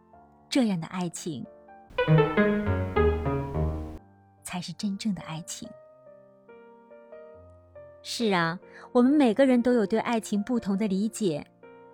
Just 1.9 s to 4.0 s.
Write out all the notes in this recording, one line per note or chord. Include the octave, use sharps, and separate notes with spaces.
B4
D#3
A4
G#3 G#4
F#2
D#2 G#4
C#3
D#2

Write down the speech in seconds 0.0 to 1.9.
这样的爱情，